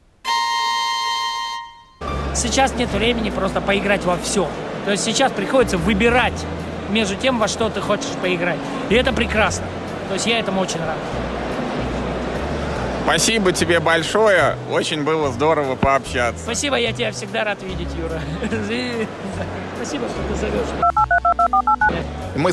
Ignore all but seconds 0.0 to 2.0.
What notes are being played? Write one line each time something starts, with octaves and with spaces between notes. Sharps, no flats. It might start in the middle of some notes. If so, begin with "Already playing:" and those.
A#5 C6